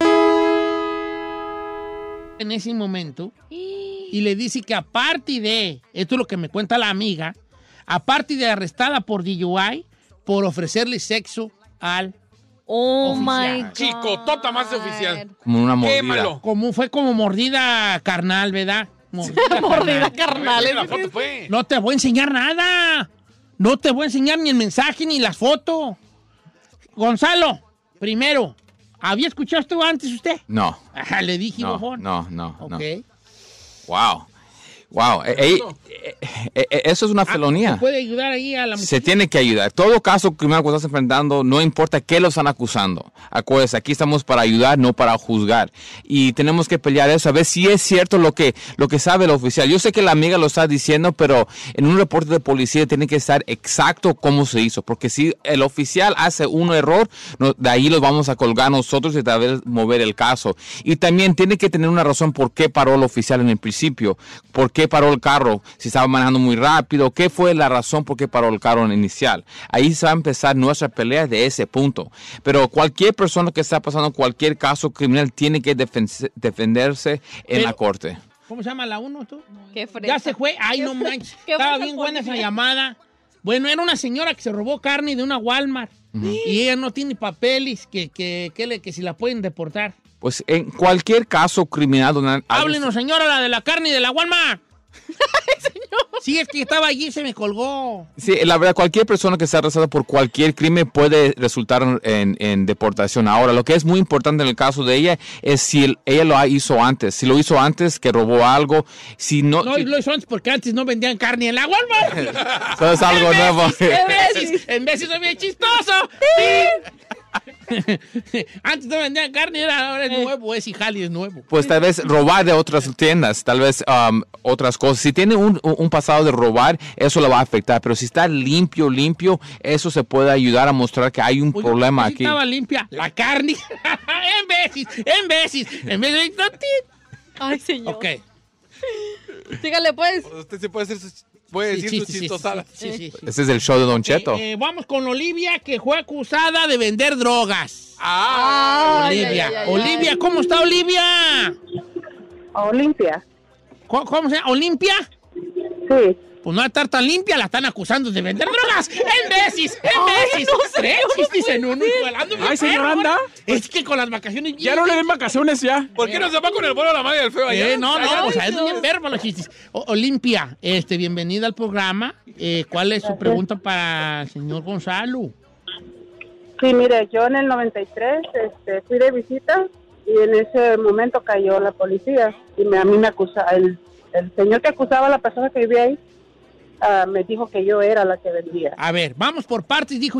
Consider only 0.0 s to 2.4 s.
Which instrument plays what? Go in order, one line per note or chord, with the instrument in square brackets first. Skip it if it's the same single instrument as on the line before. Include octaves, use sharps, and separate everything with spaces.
[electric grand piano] E4 G#4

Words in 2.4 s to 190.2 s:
en ese momento y le dice que aparte de, esto es lo que me cuenta la amiga, aparte de arrestada por DUI, por ofrecerle sexo al, Oh Oficial. my God. Chico, tota más de oficial. Como una mordida. Quémalo. como fue como mordida carnal, ¿verdad? Mordida Mordida carnal. carnal. la foto fue. No te voy a enseñar nada. No te voy a enseñar ni el mensaje ni las fotos. Gonzalo, primero, ¿había escuchado esto antes usted? No, Ajá, le dije, no, bofón. no, no, Ok. no. Wow. Wow. Eh, eh, eh, eso es una Ah, felonía. ¿se puede ayudar ahí a la Se tiene que ayudar. Todo caso criminal que estás enfrentando, no importa qué lo están acusando. Acuérdense, aquí estamos para ayudar, no para juzgar. Y tenemos que pelear eso, a ver si es cierto lo que, lo que sabe el oficial. Yo sé que la amiga lo está diciendo, pero en un reporte de policía tiene que estar exacto cómo se hizo. Porque si el oficial hace un error, no- de ahí los vamos a colgar nosotros y tal vez mover el caso. Y también tiene que tener una razón por qué paró el oficial en el principio. ¿Por qué paró el carro? Si estaba manejando muy rápido. ¿Qué fue la razón por qué paró el carro en inicial? Ahí se va a empezar nuestra pelea de ese punto. Pero cualquier persona que está pasando cualquier caso criminal tiene que defen- defenderse en Pero- la corte. ¿Cómo se llama la uno tú? Qué. Ya se fue. Ay, no manches. Estaba bien buena esa llamada. Bueno, era una señora que se robó carne de una Walmart. Y ella no tiene papeles que, que, que, le- que si la pueden deportar. Pues en cualquier caso criminal. Háblenos, señora, la de la carne de la Walmart. Sí, es que estaba allí y se me colgó. Sí, la verdad, cualquier persona que sea arrestada por cualquier crimen puede resultar en, en deportación. Ahora, lo que es muy importante en el caso de ella es si el- ella lo hizo antes. Si lo hizo antes, que robó algo. Si no, No, si- lo hizo antes porque antes no vendían carne en la Walmart. eso es algo nuevo. En veces, en veces soy bien chistoso. Sí. Antes no vendían carne, era- ahora es nuevo, es Ijali, es nuevo. Pues tal vez robar de otras tiendas, tal vez um, otras cosas. Si tiene un, un pasado de robar, eso le va a afectar. Pero si está limpio, limpio, eso se puede ayudar a mostrar que hay un Oye, problema aquí. Estaba limpia la carne. en veces, en veces, en vez de Ay, señor. Ok. Sígale, pues. Usted se puede, hacer sus- puede Sí, decir sí, sus sí, sí, chistosadas. sí, sí, sí. Ese es el show de Don Cheto. Eh, eh, vamos con Olivia, que fue acusada de vender drogas. Ah, Ay, Olivia, ay, ay, ay, Olivia, ay. ¿cómo está Olivia? Olimpia. ¿Cómo, cómo se llama? ¿Olimpia? Sí. Pues no va a estar tan limpia, la están acusando de vender drogas. ¡En veces! ¡En veces! ¡Tres! dicen uno, Ay, señor, perro, anda. Es que con las vacaciones... Ya no le den vacaciones ya. ¿Por qué no se va con el vuelo a la madre del feo allá? Eh, no, no, o sea, es muy enfermo los chistes. Olimpia, este, bienvenida al programa. Eh, ¿Cuál es su pregunta para el señor Gonzalo? Sí, mire, yo en el 93 este, fui de visita y en ese momento cayó la policía y me, a mí me acusa, el, el señor que acusaba a la persona que vivía ahí ah, me dijo que yo era la que vendía. A ver, vamos por partes, dijo